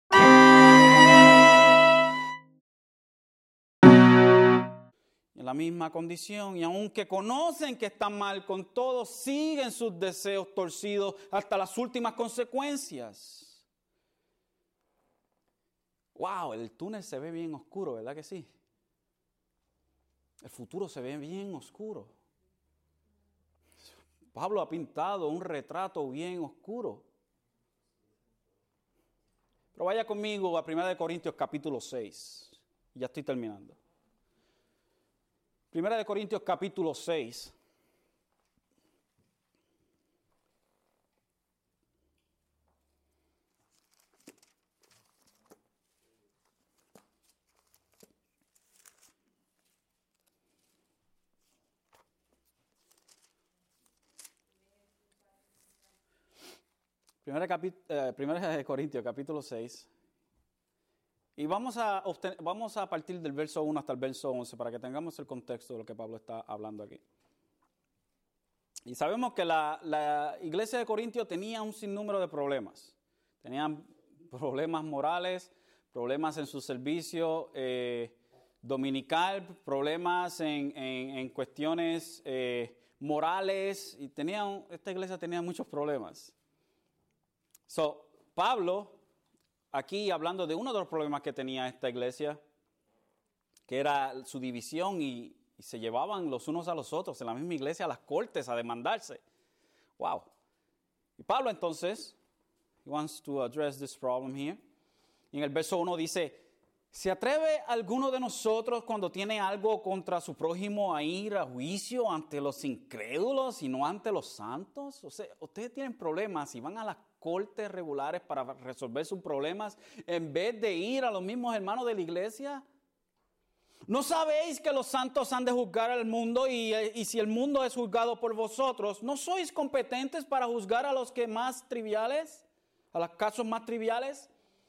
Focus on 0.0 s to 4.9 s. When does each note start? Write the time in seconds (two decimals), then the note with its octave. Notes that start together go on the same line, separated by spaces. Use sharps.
0.13 D#3 C4 G4 B5
1.06 E5
3.83 B2 F#3